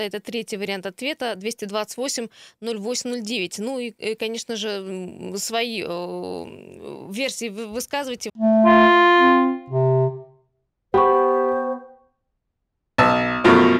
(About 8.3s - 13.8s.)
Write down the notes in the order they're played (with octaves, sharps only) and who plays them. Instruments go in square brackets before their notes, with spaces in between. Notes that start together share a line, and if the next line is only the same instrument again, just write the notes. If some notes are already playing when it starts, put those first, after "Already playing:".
[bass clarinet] A3
[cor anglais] F4
[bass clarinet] C4
C3
[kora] B3 [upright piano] G4 [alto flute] C5 [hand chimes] G5 C#6
[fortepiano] B1 A5 E6
F#2 B2 F3 A3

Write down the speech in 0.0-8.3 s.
Это третий вариант ответа. 228-0809. Ну и, конечно же, свои э, версии вы высказывайте.